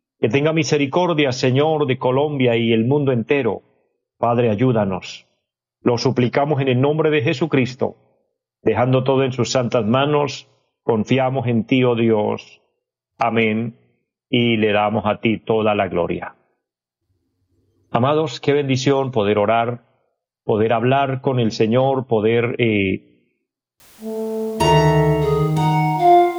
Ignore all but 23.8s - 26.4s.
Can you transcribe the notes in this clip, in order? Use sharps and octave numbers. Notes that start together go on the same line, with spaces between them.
A3
D2 D#3 A4 E5 A#5
D#3 G#4
F#5 A#5
F4 F5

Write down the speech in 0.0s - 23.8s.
que tenga misericordia, Señor, de Colombia y el mundo entero. Padre, ayúdanos. Lo suplicamos en el nombre de Jesucristo. Dejando todo en sus santas manos, confiamos en ti, oh Dios. Amén. Y le damos a ti toda la gloria. Amados, qué bendición poder orar, poder hablar con el Señor, poder eh,